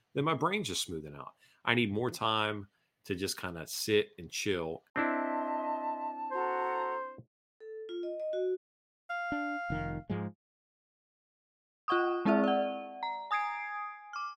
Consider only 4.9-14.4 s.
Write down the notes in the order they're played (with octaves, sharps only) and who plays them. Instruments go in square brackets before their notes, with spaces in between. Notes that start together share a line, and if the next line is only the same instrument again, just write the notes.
[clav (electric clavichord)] C4 D4 E4 [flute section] D#5 E5 C6 [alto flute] A5
[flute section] F#4 A4 A#5 [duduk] C5
[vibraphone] A4
F4
D#5
D#5
F#4
[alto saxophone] F5
[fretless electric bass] D4
F1 D#3
G#2 F3 G#3
[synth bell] F4 D#5 F#5 C#6 D#6
G#3 C4 E4 G#4 D5 E5
D5 F#5
A#5
G#5 D#6 G#6 C7 D7
D6 F6